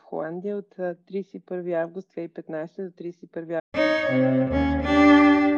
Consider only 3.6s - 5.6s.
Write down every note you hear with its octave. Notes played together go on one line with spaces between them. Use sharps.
D#4 C#5
C3
D#2 C#4
D4 G4